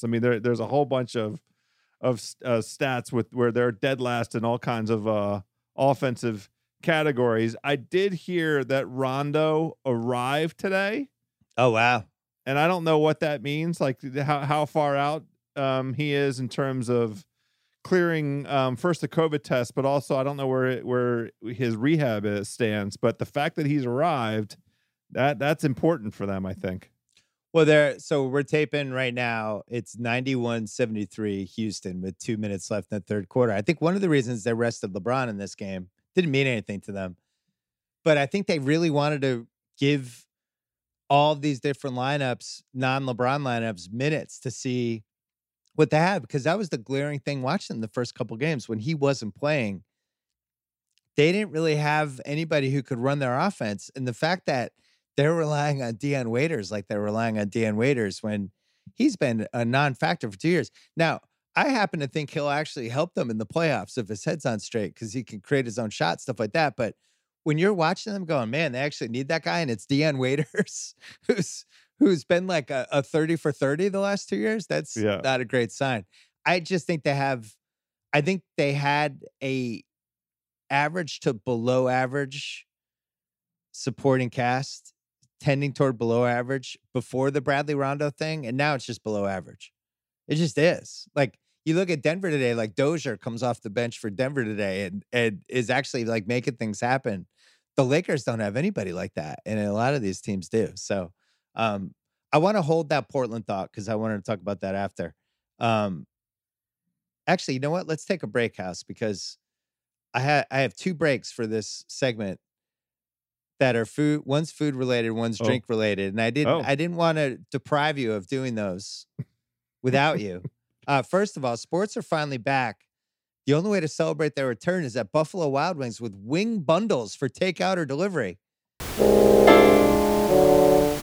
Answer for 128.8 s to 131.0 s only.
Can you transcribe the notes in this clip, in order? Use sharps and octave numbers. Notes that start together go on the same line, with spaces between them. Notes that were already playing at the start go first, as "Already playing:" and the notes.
C2 G#3
D4 E4 F4
D3 F#3